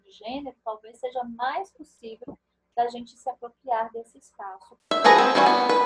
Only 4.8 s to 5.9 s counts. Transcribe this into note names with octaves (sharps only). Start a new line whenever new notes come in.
E5
F3 F#4 G#4 B4 A#5
C4
E3 G3 C#4 E4 F#4
B3
B4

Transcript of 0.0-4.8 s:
de gênero, talvez seja mais possível da gente se apropriar desse espaço